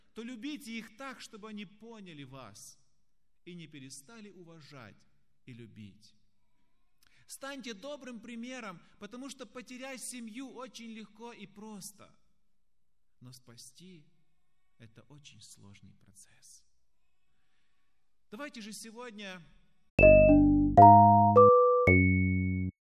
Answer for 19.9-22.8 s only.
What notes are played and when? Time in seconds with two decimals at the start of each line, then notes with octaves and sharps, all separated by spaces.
19.99 G1 D#5 E7
20.29 D4
20.77 G#2 F5 A#5
21.36 B4 D6
21.87 F#2 C#7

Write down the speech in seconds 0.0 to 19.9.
то любите их так, чтобы они поняли вас и не перестали уважать и любить. Станьте добрым примером, потому что потерять семью очень легко и просто. Но спасти– это очень сложный процесс. Давайте же сегодня